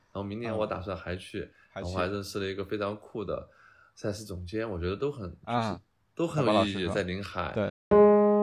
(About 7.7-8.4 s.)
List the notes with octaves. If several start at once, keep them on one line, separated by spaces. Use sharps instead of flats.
G#3